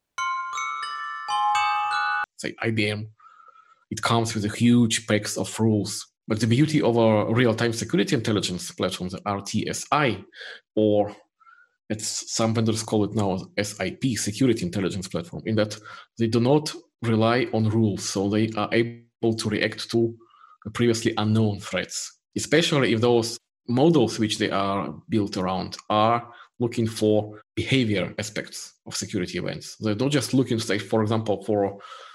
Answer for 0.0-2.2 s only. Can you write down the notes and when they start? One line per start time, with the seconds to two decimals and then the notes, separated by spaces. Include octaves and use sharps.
0.18 C6 F6 C#7
0.53 D6 E6 C#7
0.83 A6 F#7
1.28 G#5 C6 G7
1.55 D6 D#6 G6 C#7 E7 F#7
1.91 D6 F6 F#6